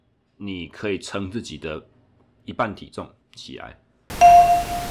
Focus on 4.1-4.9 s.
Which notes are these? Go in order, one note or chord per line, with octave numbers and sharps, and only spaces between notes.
F5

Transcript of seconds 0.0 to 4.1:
你可以撑自己的一半体重起来。